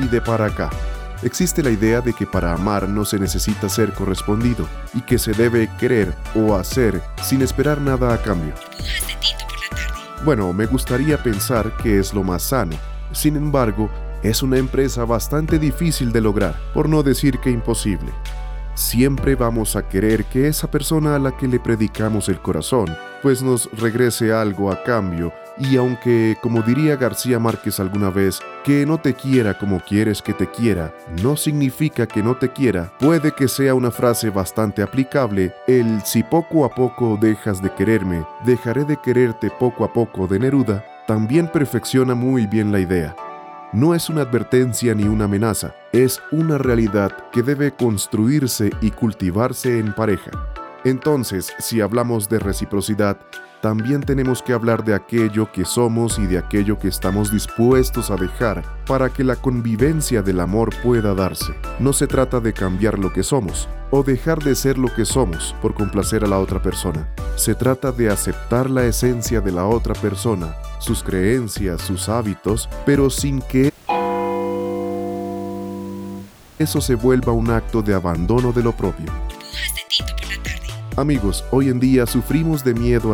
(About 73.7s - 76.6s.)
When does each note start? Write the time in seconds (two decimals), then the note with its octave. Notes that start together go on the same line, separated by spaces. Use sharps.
73.89 G2 A#2 F4 B4 G#5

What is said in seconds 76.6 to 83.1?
eso se vuelva un acto de abandono de lo propio. Amigos, hoy en día sufrimos de miedo